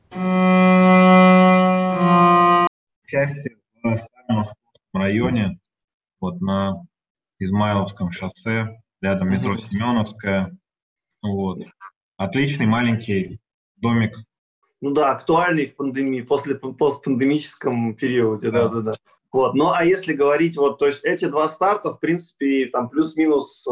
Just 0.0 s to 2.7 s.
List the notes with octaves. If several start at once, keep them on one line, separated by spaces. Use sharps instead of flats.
F#3
F3